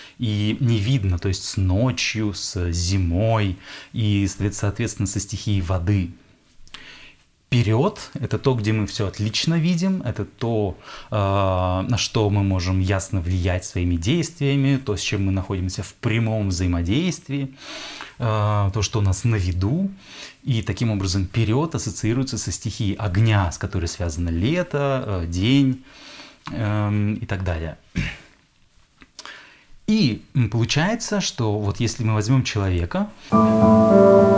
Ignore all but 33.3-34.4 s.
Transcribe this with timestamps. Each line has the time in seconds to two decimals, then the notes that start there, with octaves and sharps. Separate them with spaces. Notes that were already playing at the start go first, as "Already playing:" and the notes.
33.32 A2 D6
33.62 A2
33.90 G3
34.18 G3